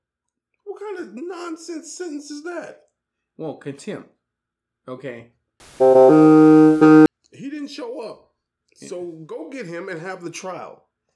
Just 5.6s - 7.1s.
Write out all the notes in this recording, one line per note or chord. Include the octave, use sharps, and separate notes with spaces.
C3
C3
D#3
D#3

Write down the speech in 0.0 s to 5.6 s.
What kind of nonsense sentence is that? Well, contempt. Okay.